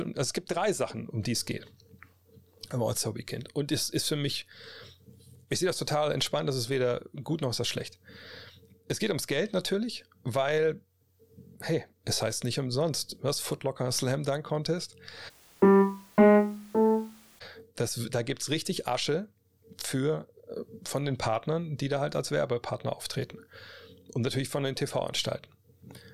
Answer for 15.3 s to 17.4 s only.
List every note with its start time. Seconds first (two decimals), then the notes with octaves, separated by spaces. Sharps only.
15.62 G3
16.18 G#3
16.75 A3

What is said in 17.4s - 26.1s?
Das, da gibt's richtig Asche für äh, von den Partnern, die da halt als Werbepartner auftreten. Und natürlich von den TV-Anstalten.